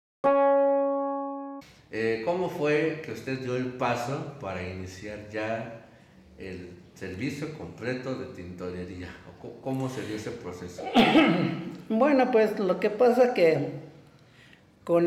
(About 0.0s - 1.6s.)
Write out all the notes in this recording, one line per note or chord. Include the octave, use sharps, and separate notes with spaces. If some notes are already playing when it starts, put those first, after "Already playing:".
C#4 G#5